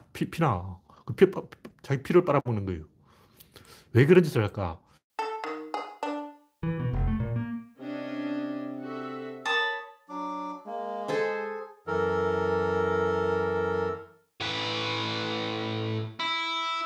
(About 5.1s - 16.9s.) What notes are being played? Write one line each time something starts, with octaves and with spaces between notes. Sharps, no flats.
A4
D#3
G#4
D4
E3
B2
F1
A3
A#2
A#3
C3 C#4 D4 D#5
F#4 A4 E5
A#4 C#5 A5 B5 D#6
F#3 D4 D6
G#3 A#3
G#4 A4 C5 G#5
F#2 E3 A4 A#4
A2 B4
E4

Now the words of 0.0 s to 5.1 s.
피, 피나. 그 피, 자기 피를 빨아먹는 거예요. 왜 그런 짓을 할까?